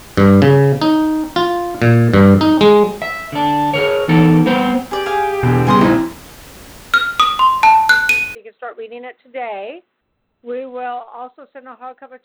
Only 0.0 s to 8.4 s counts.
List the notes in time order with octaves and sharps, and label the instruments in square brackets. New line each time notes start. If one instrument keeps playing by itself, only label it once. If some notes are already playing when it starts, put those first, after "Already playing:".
[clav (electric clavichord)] G2
C#3
D#4
F4
A#2
G2
D#4
G#3
[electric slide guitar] E5
D3 D4
G#4 A#4 C#5
E3 B3 D#4 A4 A#4
G3 B3 C4 C5
[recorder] G4 [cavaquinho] G#4 D5
[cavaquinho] G#4 F5 G#5
[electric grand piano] E2 D3 [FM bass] B2
[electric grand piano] C#3 G3 B3 [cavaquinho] G#5 C6 D#6
[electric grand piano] A#1 C4 [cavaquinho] D#4 G#5 [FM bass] E4
[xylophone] F6
D#6
C6
A5
F#6
D#7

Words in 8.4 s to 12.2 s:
you can start reading it today. We will also send a hardcover